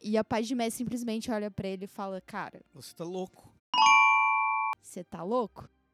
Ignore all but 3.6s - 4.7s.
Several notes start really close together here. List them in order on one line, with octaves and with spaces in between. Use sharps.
B5 A5 C#6 D7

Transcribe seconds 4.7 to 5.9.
você tá louco?